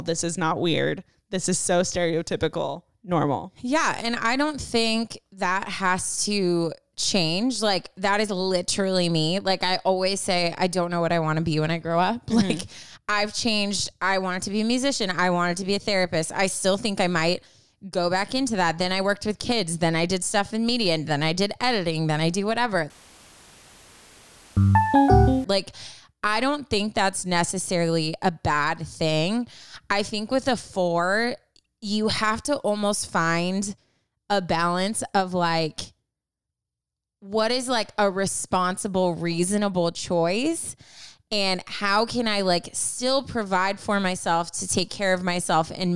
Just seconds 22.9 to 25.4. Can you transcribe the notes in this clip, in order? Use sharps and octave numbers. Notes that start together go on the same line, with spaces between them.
G2
A5
C#4 G#5
C#2 A2 G4 F#5
C4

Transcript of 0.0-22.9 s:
This is not weird. This is so stereotypical normal. Yeah, and I don't think that has to change. Like that is literally me. Like I always say I don't know what I want to be when I grow up. Mm-hmm. Like I've changed. I wanted to be a musician. I wanted to be a therapist. I still think I might go back into that. Then I worked with kids, then I did stuff in media, and then I did editing, then I do whatever.